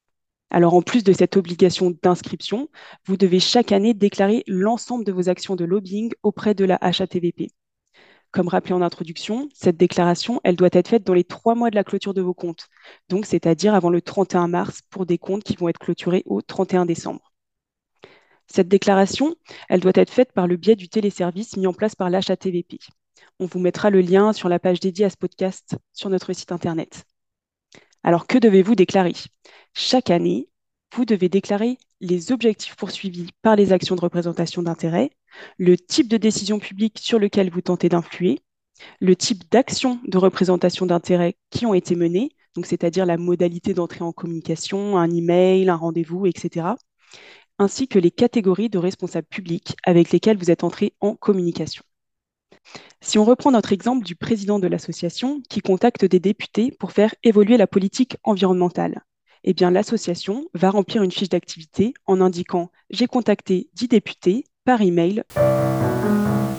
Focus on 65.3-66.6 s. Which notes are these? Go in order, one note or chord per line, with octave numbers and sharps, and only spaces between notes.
C2 D5
C2
B2
G#3
C2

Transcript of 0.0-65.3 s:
Alors en plus de cette obligation d'inscription, vous devez chaque année déclarer l'ensemble de vos actions de lobbying auprès de la HATVP. Comme rappelé en introduction, cette déclaration, elle doit être faite dans les trois mois de la clôture de vos comptes, donc c'est-à-dire avant le 31 mars pour des comptes qui vont être clôturés au 31 décembre. Cette déclaration, elle doit être faite par le biais du téléservice mis en place par l'HATVP. On vous mettra le lien sur la page dédiée à ce podcast sur notre site internet. Alors que devez-vous déclarer? Chaque année, vous devez déclarer les objectifs poursuivis par les actions de représentation d'intérêt, le type de décision publique sur lequel vous tentez d'influer, le type d'actions de représentation d'intérêt qui ont été menées, c'est-à-dire la modalité d'entrée en communication, un email, un rendez-vous, etc., ainsi que les catégories de responsables publics avec lesquels vous êtes entré en communication. Si on reprend notre exemple du président de l'association qui contacte des députés pour faire évoluer la politique environnementale, eh l'association va remplir une fiche d'activité en indiquant j'ai contacté 10 députés par email